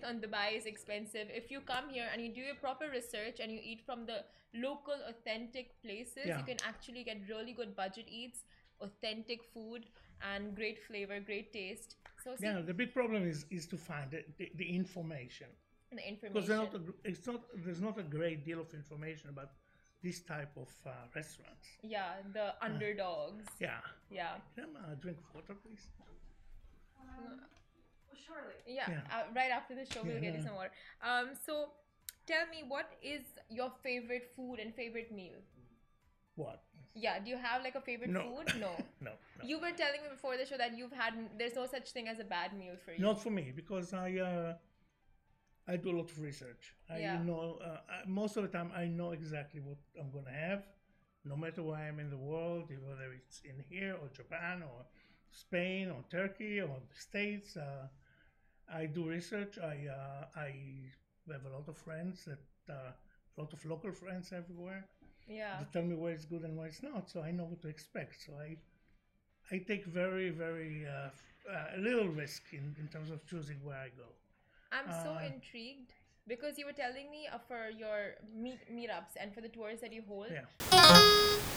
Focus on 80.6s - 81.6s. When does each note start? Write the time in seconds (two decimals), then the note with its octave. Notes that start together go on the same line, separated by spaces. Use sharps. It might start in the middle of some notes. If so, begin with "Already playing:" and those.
80.72 F#4
80.78 F4
80.83 D#4
80.89 F3
80.95 G#4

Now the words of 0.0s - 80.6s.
on Dubai is expensive. If you come here and you do your proper research and you eat from the local authentic places, Yeah. you can actually get really good budget eats, authentic food and great flavor, great taste. So see Yeah, the big problem is is to find the, the, the information the because not a, it's not there's not a great deal of information about this type of uh, restaurants. yeah, the underdogs. Yeah. Yeah. Can I uh, drink water, please? Well, surely. Yeah. Yeah. Uh, right after the show, we'll get you some water. Um, so tell me, what is your favorite food and favorite meal? What? Yeah, do you have like a favorite No. food? No. No, no. You were telling me before the show that you've had there's no such thing as a bad meal for you. Not for me because I uh, I do a lot of research. I Yeah. know uh, I, most of the time I know exactly what I'm going to have, no matter where I am in the world, whether it's in here or Japan or Spain or Turkey or the States. Uh, I do research. I uh, I have a lot of friends that uh, a lot of local friends everywhere. Yeah. They tell me where it's good and where it's not, so I know what to expect. So I I take very very uh, f- uh, little risk in, in terms of choosing where I go. I'm so Uh, intrigued because you were telling me uh, for your meet meetups and for the tours that you hold, Yeah.